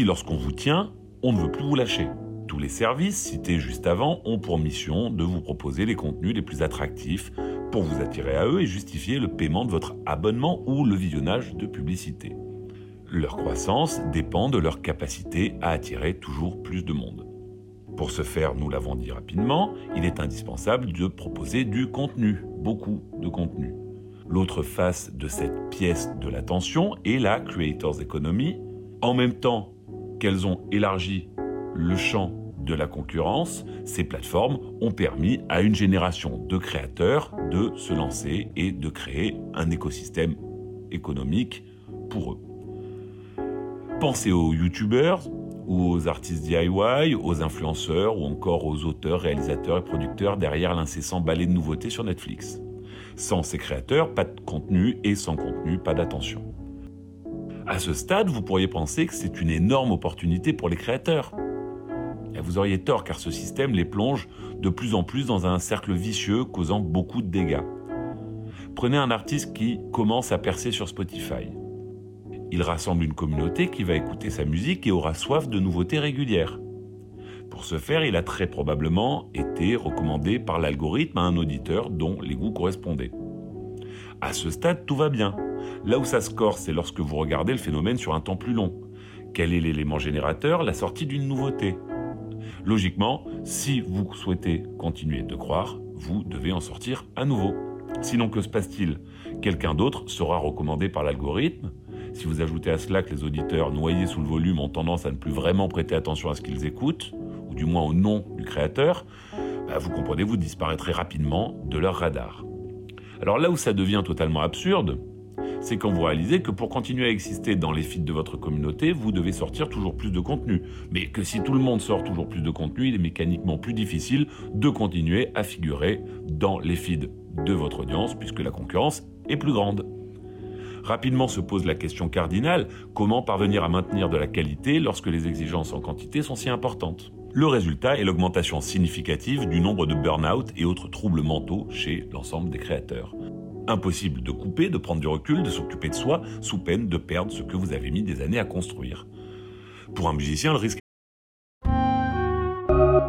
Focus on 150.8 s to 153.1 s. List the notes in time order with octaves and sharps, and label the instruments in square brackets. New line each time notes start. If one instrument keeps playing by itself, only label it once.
[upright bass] D#2 G#2 [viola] C4 G5
[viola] F#4
[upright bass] C#2 D#4 [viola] C#4 [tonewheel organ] F#4 D#5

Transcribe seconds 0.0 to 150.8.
lorsqu'on vous tient, on ne veut plus vous lâcher. Tous les services cités juste avant ont pour mission de vous proposer les contenus les plus attractifs pour vous attirer à eux et justifier le paiement de votre abonnement ou le visionnage de publicité. Leur croissance dépend de leur capacité à attirer toujours plus de monde. Pour ce faire, nous l'avons dit rapidement, il est indispensable de proposer du contenu, beaucoup de contenu. L'autre face de cette pièce de l'attention est la Creators Economy. En même temps qu'elles ont élargi le champ de la concurrence, ces plateformes ont permis à une génération de créateurs de se lancer et de créer un écosystème économique pour eux. Pensez aux youtubeurs ou aux artistes DIY, aux influenceurs ou encore aux auteurs, réalisateurs et producteurs derrière l'incessant balai de nouveautés sur Netflix. Sans ces créateurs, pas de contenu et sans contenu, pas d'attention. À ce stade, vous pourriez penser que c'est une énorme opportunité pour les créateurs. Vous auriez tort car ce système les plonge de plus en plus dans un cercle vicieux causant beaucoup de dégâts. Prenez un artiste qui commence à percer sur Spotify. Il rassemble une communauté qui va écouter sa musique et aura soif de nouveautés régulières. Pour ce faire, il a très probablement été recommandé par l'algorithme à un auditeur dont les goûts correspondaient. À ce stade, tout va bien. Là où ça se c'est lorsque vous regardez le phénomène sur un temps plus long. Quel est l'élément générateur? La sortie d'une nouveauté. Logiquement, si vous souhaitez continuer de croire, vous devez en sortir à nouveau. Sinon, que se passe-t-il? Quelqu'un d'autre sera recommandé par l'algorithme, si vous ajoutez à cela que les auditeurs noyés sous le volume ont tendance à ne plus vraiment prêter attention à ce qu'ils écoutent, ou du moins au nom du créateur, bah, vous comprenez, vous disparaîtrez rapidement de leur radar. Alors là où ça devient totalement absurde, c'est quand vous réalisez que pour continuer à exister dans les feeds de votre communauté, vous devez sortir toujours plus de contenu. Mais que si tout le monde sort toujours plus de contenu, il est mécaniquement plus difficile de continuer à figurer dans les feeds de votre audience puisque la concurrence est plus grande. Rapidement se pose la question cardinale, comment parvenir à maintenir de la qualité lorsque les exigences en quantité sont si importantes? Le résultat est l'augmentation significative du nombre de burn-out et autres troubles mentaux chez l'ensemble des créateurs. Impossible de couper, de prendre du recul, de s'occuper de soi, sous peine de perdre ce que vous avez mis des années à construire. Pour un musicien, le risque